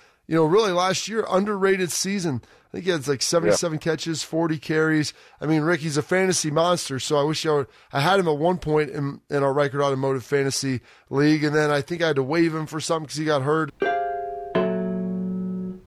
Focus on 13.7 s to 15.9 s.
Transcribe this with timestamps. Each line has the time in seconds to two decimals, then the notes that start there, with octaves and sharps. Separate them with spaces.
13.82 G4 G#4 C5 F5
14.55 A#2 F#3 F#4 A4 E5 C6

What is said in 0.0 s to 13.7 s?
you know, really last year, underrated season. I think he had like 77 catches, 40 carries. I mean, Ricky's a fantasy monster. So I wish I, would, I had him at one point in, in our Ricart Automotive Fantasy League. And then I think I had to waive him for something because he got hurt.